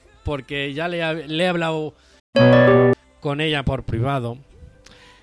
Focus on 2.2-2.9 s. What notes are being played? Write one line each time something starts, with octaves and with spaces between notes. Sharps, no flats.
B2 C#5
D5
G4